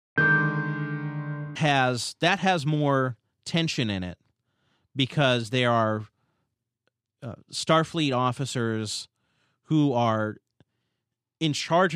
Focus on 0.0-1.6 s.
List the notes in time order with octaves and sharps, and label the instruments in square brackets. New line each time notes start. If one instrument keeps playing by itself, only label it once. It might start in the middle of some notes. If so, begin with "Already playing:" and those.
[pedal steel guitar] D3 D6 [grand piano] D#3 G#3 [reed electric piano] G6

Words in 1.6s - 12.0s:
has that has more tension in it because there are uh, Starfleet officers who are in charge